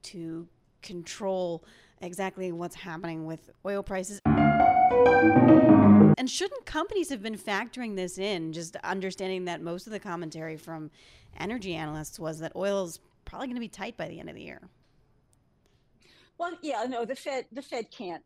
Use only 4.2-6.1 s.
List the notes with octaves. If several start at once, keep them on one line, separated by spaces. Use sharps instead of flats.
D2
F5
F#5
B4
G5
A2
B2
D#4
G#2
G#3
D#3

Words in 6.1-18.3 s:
And shouldn't companies have been factoring this in, just understanding that most of the commentary from energy analysts was that oil is probably going to be tight by the end of the year? Well, yeah, no, the Fed, the Fed can't.